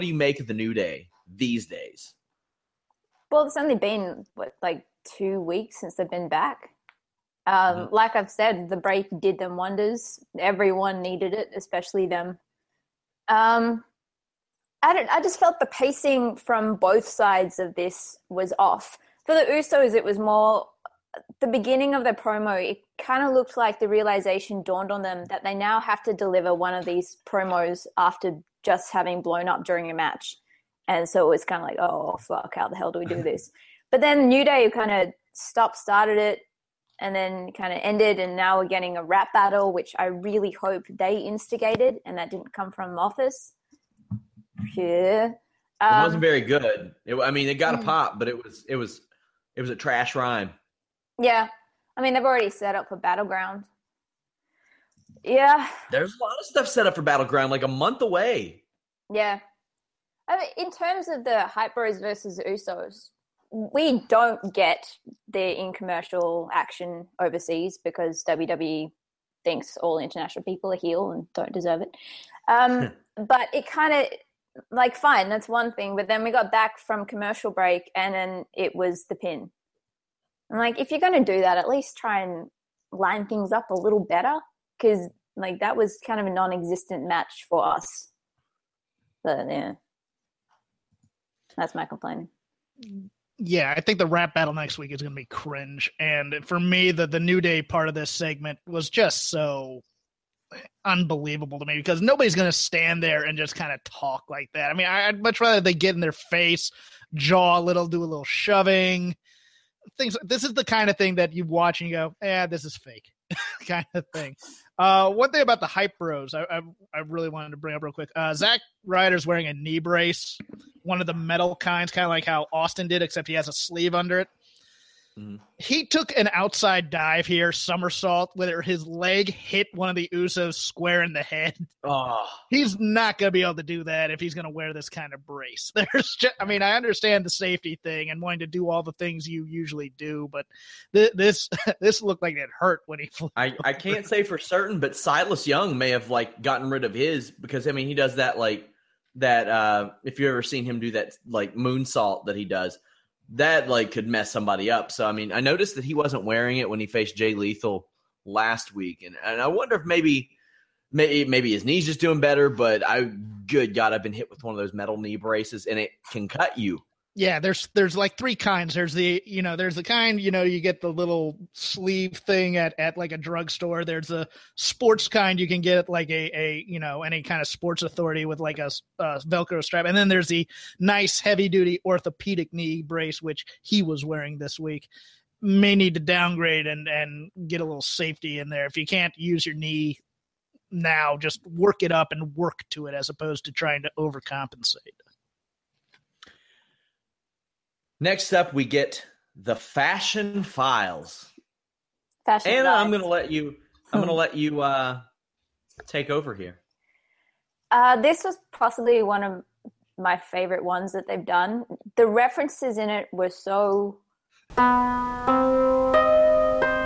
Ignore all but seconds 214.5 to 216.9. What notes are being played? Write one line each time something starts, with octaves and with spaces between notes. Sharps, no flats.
B3
C4
D#5
C5